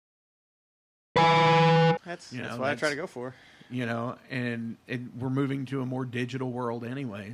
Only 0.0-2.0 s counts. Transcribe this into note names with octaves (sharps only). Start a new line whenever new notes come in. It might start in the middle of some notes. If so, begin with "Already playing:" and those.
B4 G#5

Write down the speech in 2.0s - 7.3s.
That's, You that's know, what I try to go for. you know, and it, we're moving to a more digital world anyway.